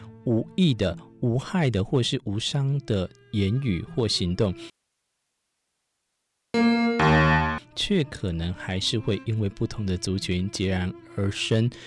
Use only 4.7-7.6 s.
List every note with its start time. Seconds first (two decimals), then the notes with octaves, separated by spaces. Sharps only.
6.54 A#3
6.99 D#2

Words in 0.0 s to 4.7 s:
无意的。无害的或是无伤的言语或行动，